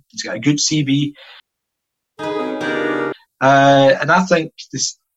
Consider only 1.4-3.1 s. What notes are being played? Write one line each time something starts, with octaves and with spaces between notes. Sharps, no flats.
D#4 G#4 A4 B4
F#3 C4 C#4
C#3 F3 B3 D4 D#4 G4 A#4